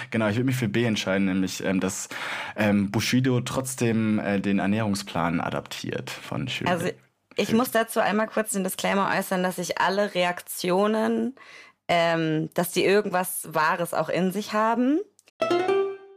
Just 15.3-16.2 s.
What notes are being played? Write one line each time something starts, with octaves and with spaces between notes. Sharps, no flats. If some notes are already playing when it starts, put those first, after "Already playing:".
E5
F4
F#4
G4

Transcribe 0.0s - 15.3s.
Genau, ich würde mich für B entscheiden, nämlich, ähm, dass ähm, Bushido trotzdem äh, den Ernährungsplan adaptiert von Schüler. Also ich muss dazu einmal kurz den Disclaimer äußern, dass ich alle Reaktionen, ähm, dass die irgendwas Wahres auch in sich haben,